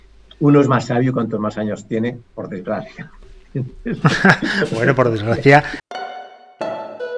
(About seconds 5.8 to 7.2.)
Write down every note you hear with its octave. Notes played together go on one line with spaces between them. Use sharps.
F5 F#5
E5 A5
B4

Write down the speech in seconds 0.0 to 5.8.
Uno es más sabio cuantos más años tiene, por desgracia. bueno, por desgracia,